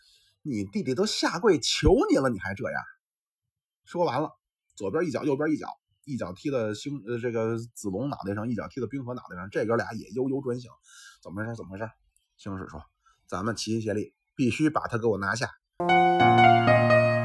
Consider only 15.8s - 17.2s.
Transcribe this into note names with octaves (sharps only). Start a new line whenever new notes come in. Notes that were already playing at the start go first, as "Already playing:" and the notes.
Already playing: F3
F#5
A#2 F#5
F#5
F5
A#2 D#5
D#5